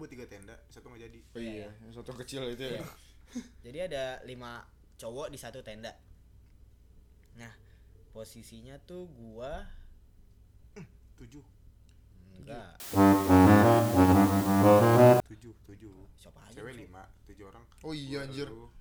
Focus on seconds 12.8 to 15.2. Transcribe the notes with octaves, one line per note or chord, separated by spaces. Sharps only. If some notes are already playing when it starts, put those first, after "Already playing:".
G2
F#2
G#2
A#2
F#2
G2
G2
G2
G#2
A#2
B2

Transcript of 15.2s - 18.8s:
Tujuh, tujuh. Siapa aja, Cewek lima, tujuh orang. Oh iya, Gua, anjir. lu,